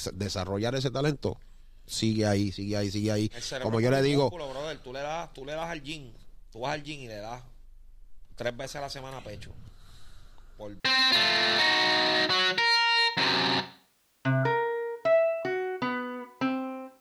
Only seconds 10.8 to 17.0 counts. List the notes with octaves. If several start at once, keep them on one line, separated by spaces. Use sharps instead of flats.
C4 C5
A3 F4
D#4 F#4
F#3 F#4
A#4
F#2 C3
C3
A#4
E5
F#4
B3
C4